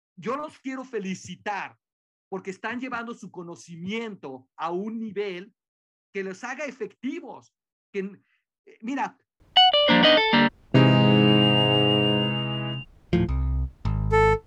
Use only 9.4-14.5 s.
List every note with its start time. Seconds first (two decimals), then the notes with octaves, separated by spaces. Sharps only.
9.57 F#5
9.73 D5
9.88 F3 G3 A#3 D4 C5
10.03 B3 D4 D#4 D#5
10.17 A4
10.33 D3 G3 A#3
10.74 G#2 C3 E3 G#3 D#4 F7
13.13 D#1 A2 F3
13.29 C2
13.85 G#1
14.12 A4